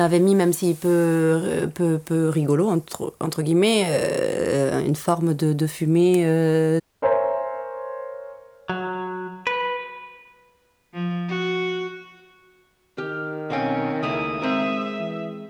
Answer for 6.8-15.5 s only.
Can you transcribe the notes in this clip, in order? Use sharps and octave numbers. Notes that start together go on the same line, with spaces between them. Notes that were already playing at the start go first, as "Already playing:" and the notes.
A#4 C5 C#5 E5 G#5 A#5
F#3
B4
F3
F#4
D#3 G4 F6
B1 C4 C#4 F5 G5
C#2 A3 A#3 E4 D#6
G#3 C4 A#4 E5
E3